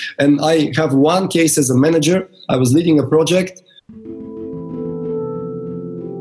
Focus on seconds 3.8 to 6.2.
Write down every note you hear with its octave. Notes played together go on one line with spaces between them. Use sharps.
A3
C4 E4
A3
C4 E4
E3
B3 D4 A4
E3
B3 D4 A4
C3
F3 C4
C3
F3 C4
A3
E4 G4